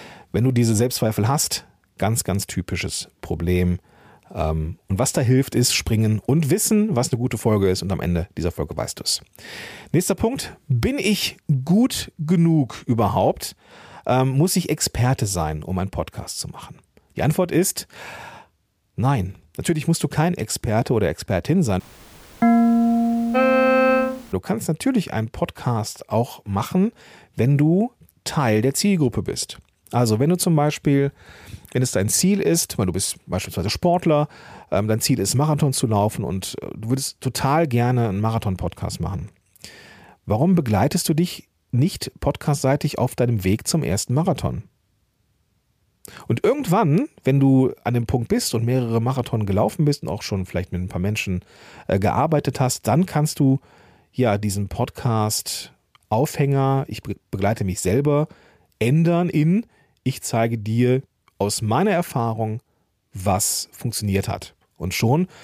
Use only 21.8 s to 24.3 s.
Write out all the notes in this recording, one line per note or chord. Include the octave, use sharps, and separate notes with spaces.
A#3
C4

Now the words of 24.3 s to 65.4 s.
Du kannst natürlich einen Podcast auch machen, wenn du Teil der Zielgruppe bist. Also wenn du zum Beispiel, wenn es dein Ziel ist, weil du bist beispielsweise Sportler, ähm, dein Ziel ist Marathon zu laufen und äh, du würdest total gerne einen Marathon-Podcast machen. Warum begleitest du dich nicht podcastseitig auf deinem Weg zum ersten Marathon? Und irgendwann, wenn du an dem Punkt bist und mehrere Marathon gelaufen bist und auch schon vielleicht mit ein paar Menschen äh, gearbeitet hast, dann kannst du ja diesen Podcast Aufhänger, ich begleite mich selber, ändern in ich zeige dir aus meiner Erfahrung, was funktioniert hat. Und schon